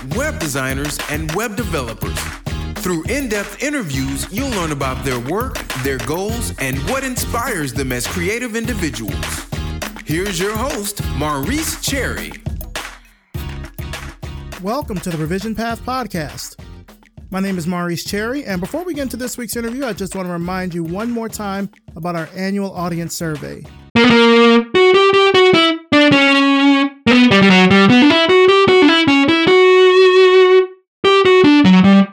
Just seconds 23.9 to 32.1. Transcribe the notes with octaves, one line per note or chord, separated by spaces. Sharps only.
A#3
B3
A#3
F#4
G4
G4
F#4
E4
D4
C#4
A#3
B3
G3
G3
F#3
G3
B3
D4
E4
F#4
G4
F#4
D4
E4
C#4
E4
F#4
G4
F#4
D4
F#3
G3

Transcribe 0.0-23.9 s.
web designers, and web developers. Through in depth interviews, you'll learn about their work, their goals, and what inspires them as creative individuals. Here's your host, Maurice Cherry. Welcome to the Revision Path Podcast. My name is Maurice Cherry, and before we get into this week's interview, I just want to remind you one more time about our annual audience survey.